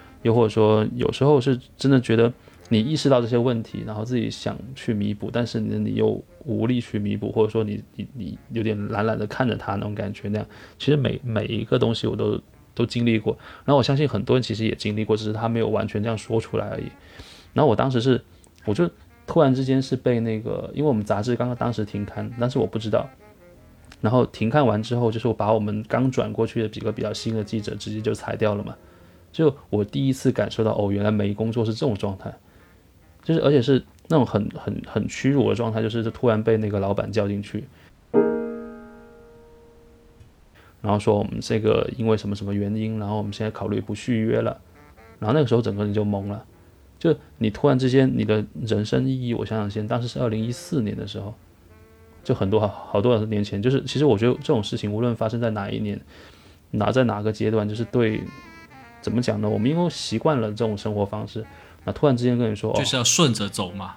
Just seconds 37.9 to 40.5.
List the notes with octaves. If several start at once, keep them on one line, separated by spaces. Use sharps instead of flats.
A#3 D#4 G#4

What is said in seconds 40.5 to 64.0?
然后说我们这个因为什么什么原因，然后我们现在考虑不续约了。然后那个时候整个人就懵了，就你突然之间你的人生意义，我想想先，当时是二零一四年的时候，就很多好好多年前，就是其实我觉得这种事情无论发生在哪一年。哪在哪个阶段，就是对，怎么讲呢？我们因为习惯了这种生活方式，那突然之间跟你说，就是要顺着走嘛。